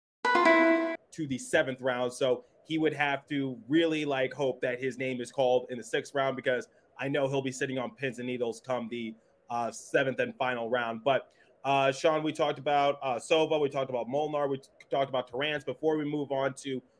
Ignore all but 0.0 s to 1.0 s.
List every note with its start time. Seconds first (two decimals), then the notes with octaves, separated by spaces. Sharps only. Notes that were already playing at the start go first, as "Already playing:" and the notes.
0.25 B4
0.35 F4
0.45 E4